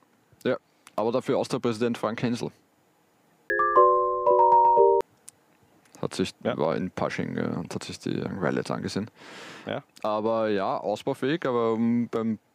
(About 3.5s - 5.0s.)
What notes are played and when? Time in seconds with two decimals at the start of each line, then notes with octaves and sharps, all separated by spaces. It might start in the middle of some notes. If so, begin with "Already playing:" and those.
Already playing: F4 G#4 C5 G#6 A6
3.59 D6
3.76 F#4 B4 D5 C6
4.26 F#4 B4 D5 B5
4.39 A#5
4.52 A#5
4.65 A#5
4.77 G4 A#4 D5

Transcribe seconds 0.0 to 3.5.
Ja, aber dafür Austria-Präsident Frank Hensel.